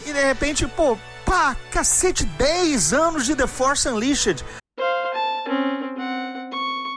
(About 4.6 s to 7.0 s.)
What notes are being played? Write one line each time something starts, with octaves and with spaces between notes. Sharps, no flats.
C5 F5
A5
C4 C#4
C4 F#5
C#6